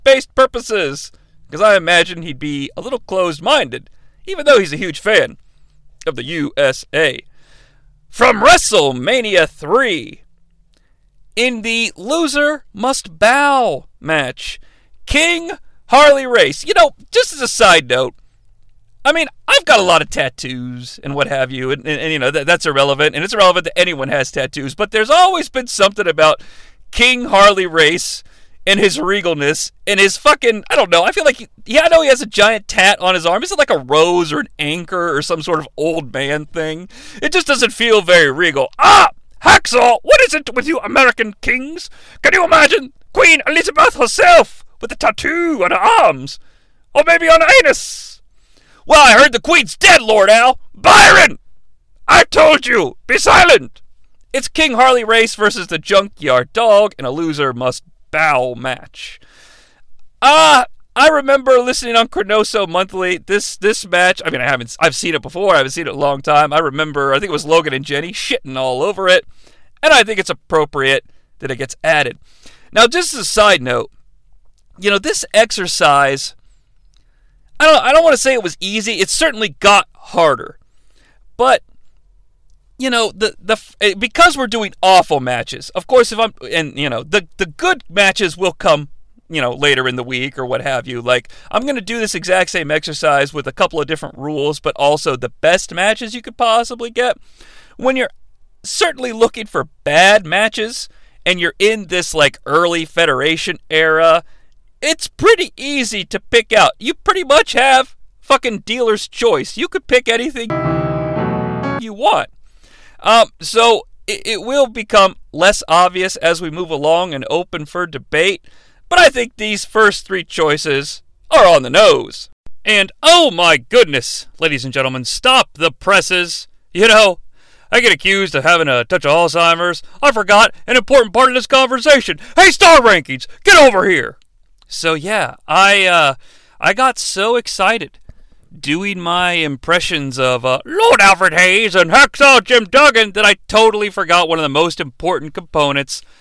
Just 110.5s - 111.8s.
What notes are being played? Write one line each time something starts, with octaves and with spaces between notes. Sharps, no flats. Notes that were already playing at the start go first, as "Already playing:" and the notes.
Already playing: D2 C3 E3 D#4 E4
D2 C3 E3
E2 B2 F#3 A3
C#4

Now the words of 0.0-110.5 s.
based purposes. Because I imagine he'd be a little closed minded, even though he's a huge fan of the USA. From WrestleMania 3, in the Loser Must Bow match, King Harley Race. You know, just as a side note, I mean, I've got a lot of tattoos and what have you, and, and, and you know that, that's irrelevant, and it's irrelevant that anyone has tattoos. But there's always been something about King Harley Race and his regalness and his fucking I don't know. I feel like he, yeah, I know he has a giant tat on his arm. Is it like a rose or an anchor or some sort of old man thing? It just doesn't feel very regal. Ah, Hacksaw, what is it with you American kings? Can you imagine Queen Elizabeth herself with a tattoo on her arms, or maybe on her anus? Well, I heard the Queen's dead, Lord Al. Byron! I told you! Be silent! It's King Harley Race versus the Junkyard Dog and a loser must bow match. Ah, uh, I remember listening on Cronoso Monthly. This this match. I mean, I haven't. I've seen it before. I haven't seen it a long time. I remember. I think it was Logan and Jenny shitting all over it, and I think it's appropriate that it gets added. Now, just as a side note, you know, this exercise I don't I don't want to say it was easy. It certainly got harder. But you know, the the eh, because we're doing awful matches. Of course, if I'm and you know, the the good matches will come you know later in the week or what have you like i'm going to do this exact same exercise with a couple of different rules but also the best matches you could possibly get when you're certainly looking for bad matches and you're in this like early federation era it's pretty easy to pick out. You pretty much have fucking dealer's choice. You could pick anything